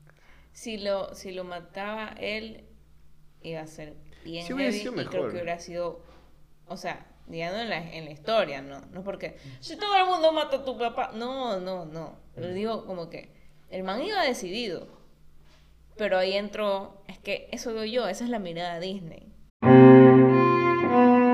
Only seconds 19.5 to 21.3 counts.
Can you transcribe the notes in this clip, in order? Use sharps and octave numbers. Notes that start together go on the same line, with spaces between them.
C3 A#3
F4
B3